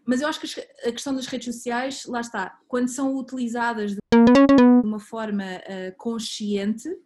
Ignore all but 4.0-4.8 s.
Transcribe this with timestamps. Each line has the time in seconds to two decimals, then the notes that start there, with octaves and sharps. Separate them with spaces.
4.12 A#3
4.27 B3
4.35 C#4
4.49 C#4
4.58 B3